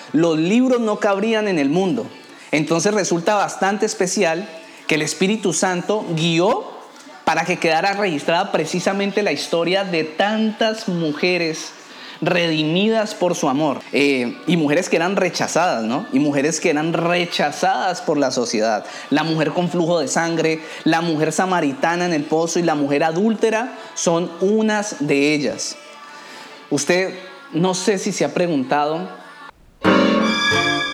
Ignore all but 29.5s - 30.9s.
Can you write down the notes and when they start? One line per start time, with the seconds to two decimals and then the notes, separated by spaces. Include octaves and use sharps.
29.85 D#3 F#3 G3 A3 C4 C#5 D5
30.22 D6 G#6
30.51 D3 D4 F4